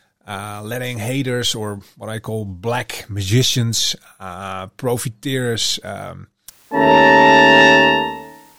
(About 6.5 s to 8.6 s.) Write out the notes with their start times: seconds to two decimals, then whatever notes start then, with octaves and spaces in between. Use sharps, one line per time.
6.74 D#2 A3 C#4 A5 A#5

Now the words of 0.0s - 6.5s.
uh, letting haters or what I call black magicians, uh, profiteers um,